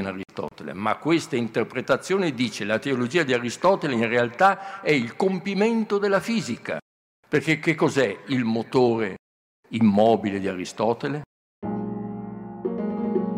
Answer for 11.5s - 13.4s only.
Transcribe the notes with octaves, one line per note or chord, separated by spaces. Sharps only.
B1 A#2 G#3
F#3 A#3
G#3
G#3
A#3
G#3
F#3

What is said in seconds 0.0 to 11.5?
in Aristotele, ma questa interpretazione dice che la teologia di Aristotele in realtà è il compimento della fisica. Perché che cos'è il motore immobile di Aristotele?